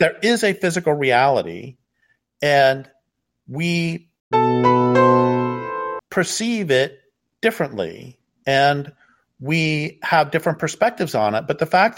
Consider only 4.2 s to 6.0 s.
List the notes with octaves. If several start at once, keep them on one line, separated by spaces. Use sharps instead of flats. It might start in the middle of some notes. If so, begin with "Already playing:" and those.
B2 A4 A5
B4 B5
C5 C6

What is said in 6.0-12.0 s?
perceive it differently and we have different perspectives on it. But the fact